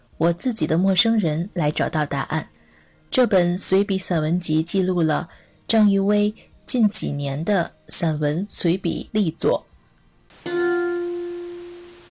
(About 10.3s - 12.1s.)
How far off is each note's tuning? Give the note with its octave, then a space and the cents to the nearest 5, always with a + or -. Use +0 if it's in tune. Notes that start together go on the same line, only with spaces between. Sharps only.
F4 +0 F#5 +0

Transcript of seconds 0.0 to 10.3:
《我自己的陌生人》来找到答案。这本随笔散文集记录了张一薇近几年的散文随笔力作。